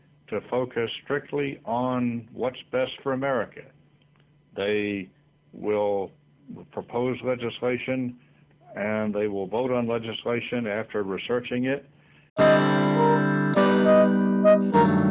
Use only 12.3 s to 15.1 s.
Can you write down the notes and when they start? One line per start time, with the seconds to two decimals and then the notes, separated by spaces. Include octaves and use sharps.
12.38 D3 G3 C4 E4 D#5
12.97 A#4
13.56 G3 B3 D#4 G4 B4 D5
13.85 D#5
14.45 D#5
14.74 G2 D#3 F#3 A3 A#4